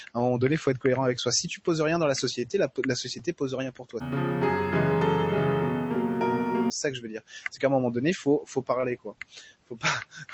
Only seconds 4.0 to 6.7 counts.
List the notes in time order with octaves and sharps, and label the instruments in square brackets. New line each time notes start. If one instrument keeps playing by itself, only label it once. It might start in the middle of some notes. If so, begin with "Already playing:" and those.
Already playing: [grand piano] E2 C#3
C#3 F3
F#2 G#4
C#3 E3 G#3
F#2 A4
C#3 E3 G#3
B2
F#3 A#3
B2 A#4
F#3 A#3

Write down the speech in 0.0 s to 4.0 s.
À un moment donné, faut être cohérent avec soi. Si tu poses rien dans la société, la, la société pose rien pour toi.